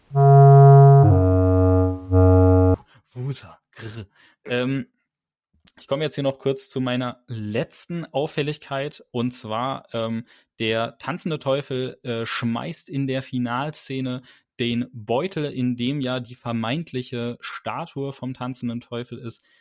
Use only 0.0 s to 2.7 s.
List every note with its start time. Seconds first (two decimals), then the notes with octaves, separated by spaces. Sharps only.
0.13 C#3
1.03 G#2
1.10 F#2
2.08 F#2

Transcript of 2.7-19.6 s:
Wusa. Ähm, ich komme jetzt hier noch kurz zu meiner letzten Auffälligkeit und zwar ähm, der tanzende Teufel äh, schmeißt in der Finalszene den Beutel, in dem ja die vermeintliche Statue vom tanzenden Teufel ist,